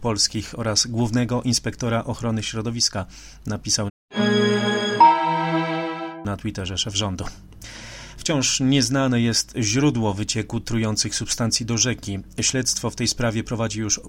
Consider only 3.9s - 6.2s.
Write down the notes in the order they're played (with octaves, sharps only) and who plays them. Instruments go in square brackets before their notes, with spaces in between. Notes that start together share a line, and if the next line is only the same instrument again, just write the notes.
[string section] A#2 G#3 G#6
[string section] E3 E4 G5 [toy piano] A#5